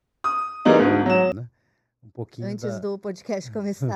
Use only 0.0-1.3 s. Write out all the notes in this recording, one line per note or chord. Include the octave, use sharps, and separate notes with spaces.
D#6
E3 G3 G#3 A#3 D#4
D2 G#2
F#3 E7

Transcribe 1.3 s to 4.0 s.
né? Um pouquinho Antes da... do podcast começar.